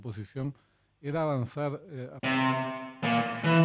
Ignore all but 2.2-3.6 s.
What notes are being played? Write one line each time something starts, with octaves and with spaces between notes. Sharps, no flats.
C3
A#2
E3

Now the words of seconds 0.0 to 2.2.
posición, era avanzar eh, a